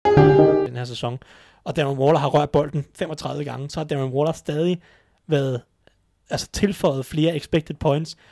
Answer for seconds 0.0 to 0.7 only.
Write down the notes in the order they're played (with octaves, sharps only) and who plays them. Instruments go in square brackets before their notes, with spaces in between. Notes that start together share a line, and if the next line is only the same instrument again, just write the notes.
[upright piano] G#4
[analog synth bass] D3 [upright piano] G4
[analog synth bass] D#3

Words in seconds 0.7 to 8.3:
i den her sæson, og Darren Waller har rørt bolden 35 gange, så har Darren Waller stadig været altså tilføjet flere expected points